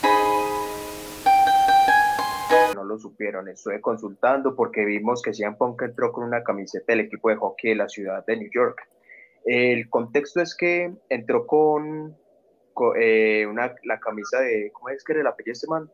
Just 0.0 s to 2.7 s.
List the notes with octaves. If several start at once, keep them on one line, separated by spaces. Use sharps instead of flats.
D#4 G#4 C5 D#5 B5
G5
G5
G5
G#5
C6
D#4 B4 D#5 G#5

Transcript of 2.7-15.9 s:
no lo supieron. Estuve consultando porque vimos que CM Punk entró con una camiseta del equipo de hockey de la ciudad de New York. El contexto es que entró con, eh, una, la camisa de, ¿cómo es que era el apellido este man?